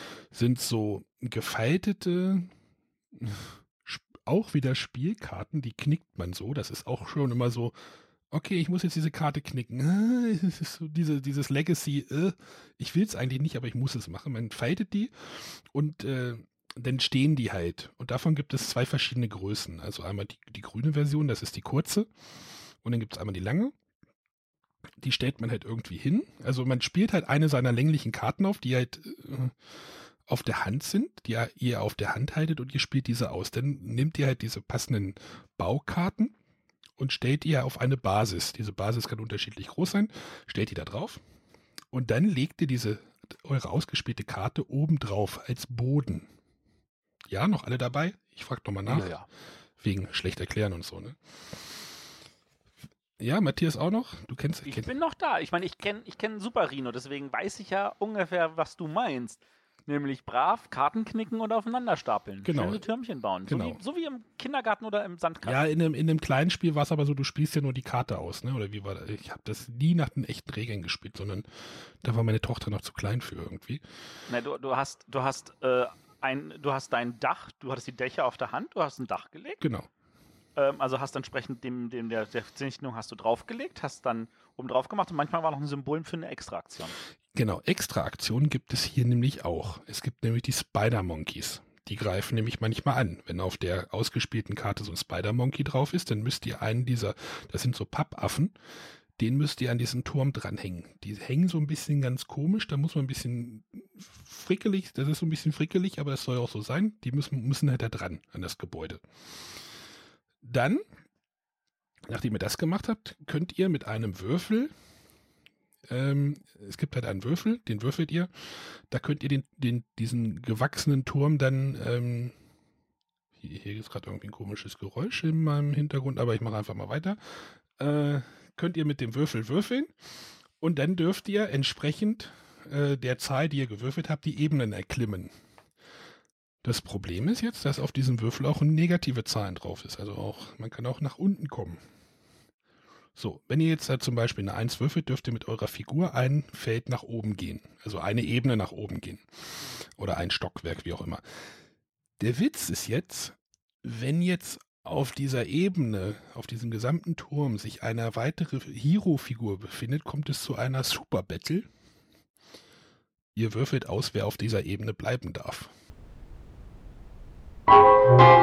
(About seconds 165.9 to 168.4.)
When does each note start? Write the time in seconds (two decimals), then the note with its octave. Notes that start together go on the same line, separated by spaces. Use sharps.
167.68 G#4 G5 B5 C#6
167.82 C5
168.05 B2
168.19 F4 G4 C5 G#5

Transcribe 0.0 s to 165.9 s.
sind so gefaltete, auch wieder Spielkarten, die knickt man so. Das ist auch schon immer so, okay, ich muss jetzt diese Karte knicken. So diese, dieses Legacy, äh, ich will es eigentlich nicht, aber ich muss es machen. Man faltet die und äh, dann stehen die halt. Und davon gibt es zwei verschiedene Größen. Also einmal die, die grüne Version, das ist die kurze. Und dann gibt es einmal die lange. Die stellt man halt irgendwie hin. Also man spielt halt eine seiner länglichen Karten auf, die halt äh, auf der Hand sind, die ihr auf der Hand haltet und ihr spielt diese aus. Dann nehmt ihr halt diese passenden Baukarten und stellt ihr auf eine Basis. Diese Basis kann unterschiedlich groß sein. Stellt die da drauf. Und dann legt ihr diese, eure ausgespielte Karte oben drauf als Boden. Ja, noch alle dabei? Ich frage nochmal nach. Ja, ja. Wegen schlecht erklären und so, ne? Ja, Matthias auch noch? Du kennst Ich kenn, bin noch da. Ich meine, ich kenne ich kenn Super Rino, deswegen weiß ich ja ungefähr, was du meinst. Nämlich brav Karten knicken und aufeinander stapeln. Genau. Schöne Türmchen bauen. Genau. So, wie, so wie im Kindergarten oder im Sandkasten. Ja, in einem, in einem kleinen Spiel war es aber so, du spielst ja nur die Karte aus, ne? Oder wie war das? Ich habe das nie nach den echten Regeln gespielt, sondern da war meine Tochter noch zu klein für irgendwie. Ne, du, du hast, du hast, äh, ein, du hast dein Dach, du hattest die Dächer auf der Hand, du hast ein Dach gelegt. Genau. Ähm, also hast entsprechend dem, dem der, der Zinstung hast du draufgelegt, hast dann oben drauf gemacht und manchmal war noch ein Symbol für eine Extraaktion. Genau, Extra-Aktionen gibt es hier nämlich auch. Es gibt nämlich die Spider-Monkeys. Die greifen nämlich manchmal an. Wenn auf der ausgespielten Karte so ein Spider-Monkey drauf ist, dann müsst ihr einen dieser, das sind so Pappaffen, den müsst ihr an diesen Turm dranhängen. Die hängen so ein bisschen ganz komisch, da muss man ein bisschen frickelig, das ist so ein bisschen frickelig, aber das soll auch so sein. Die müssen, müssen halt da dran, an das Gebäude. Dann, nachdem ihr das gemacht habt, könnt ihr mit einem Würfel, ähm, es gibt halt einen Würfel, den würfelt ihr, da könnt ihr den, den, diesen gewachsenen Turm dann, ähm, hier, hier ist gerade irgendwie ein komisches Geräusch in meinem Hintergrund, aber ich mache einfach mal weiter. Äh, könnt ihr mit dem Würfel würfeln und dann dürft ihr entsprechend äh, der Zahl, die ihr gewürfelt habt, die Ebenen erklimmen. Das Problem ist jetzt, dass auf diesem Würfel auch negative Zahlen drauf ist. Also auch, man kann auch nach unten kommen. So, wenn ihr jetzt halt zum Beispiel eine 1 würfelt, dürft ihr mit eurer Figur ein Feld nach oben gehen. Also eine Ebene nach oben gehen. Oder ein Stockwerk, wie auch immer. Der Witz ist jetzt, wenn jetzt auf dieser Ebene, auf diesem gesamten Turm sich eine weitere Hero-Figur befindet, kommt es zu einer Super Battle. Ihr würfelt aus, wer auf dieser Ebene bleiben darf.